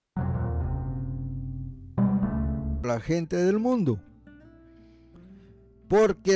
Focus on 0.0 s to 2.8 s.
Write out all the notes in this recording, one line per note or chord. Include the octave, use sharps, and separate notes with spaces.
F2 C3 F#3
D#2 A#2
F#1 C3
B2 G3 G#3
D1 C#2 A3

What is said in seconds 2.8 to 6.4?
la gente del mundo. Porque